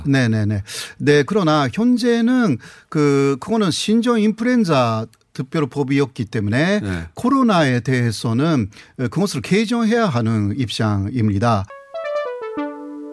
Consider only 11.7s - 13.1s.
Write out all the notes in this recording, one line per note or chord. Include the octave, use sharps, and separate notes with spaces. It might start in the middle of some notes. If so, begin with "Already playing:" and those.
Already playing: C#5
E5
D5
D5
B4
A4
D4